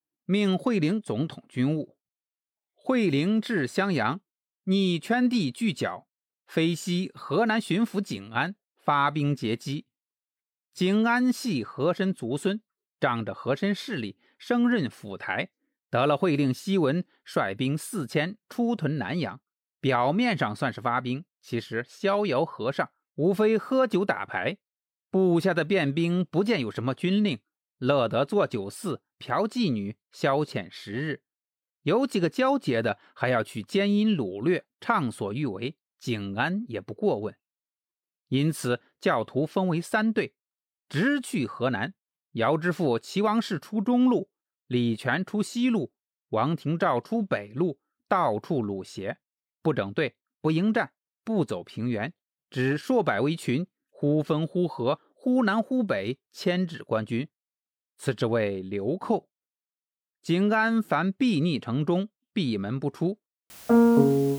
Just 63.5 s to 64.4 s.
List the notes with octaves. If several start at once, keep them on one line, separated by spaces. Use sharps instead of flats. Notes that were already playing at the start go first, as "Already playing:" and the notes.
A#3
C#3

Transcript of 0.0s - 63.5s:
命惠灵总统军务。惠陵至襄阳，拟圈地聚剿。飞西河南巡抚景安发兵截击。景安系和珅族孙，仗着和珅势力，升任府台，得了惠令檄文，率兵四千出屯南阳。表面上算是发兵，其实逍遥和尚，无非喝酒打牌。部下的便兵不见有什么军令，乐得做酒肆、嫖妓女，消遣时日。有几个交结的，还要去奸淫掳掠，畅所欲为，景安也不过问。因此，教徒分为三队，直去河南。姚知父齐王氏出中路，李全出西路，王廷照出北路，到处掳劫，不整队，不迎战，不走平原，只数百为群，忽分忽合，忽南忽北，牵制官军。此之谓流寇。景安凡避匿城中，闭门不出。